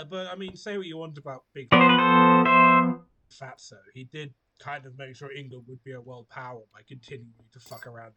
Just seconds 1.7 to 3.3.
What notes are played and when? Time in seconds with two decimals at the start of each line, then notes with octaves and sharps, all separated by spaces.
1.72 F3 B3 D5
1.81 C5
1.89 B4
1.98 A4 C5
2.45 C5 E5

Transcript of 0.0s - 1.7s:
but I mean, say what you want about Big